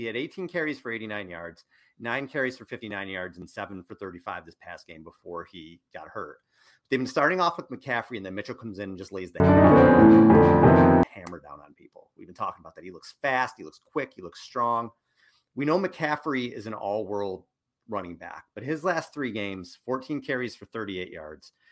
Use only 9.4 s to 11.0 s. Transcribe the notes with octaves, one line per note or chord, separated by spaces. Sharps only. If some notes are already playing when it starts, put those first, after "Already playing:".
Already playing: F#2 D3
D4
D#4
F2 C#4
D3 B3
C4
C#4
A2 E3
F2 D3
F2 C3 D#3 B3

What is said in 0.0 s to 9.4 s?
had 18 carries for 89 yards, nine carries for 59 yards, and seven for 35 this past game before he got hurt. They've been starting off with McCaffrey, and then Mitchell comes in and just lays the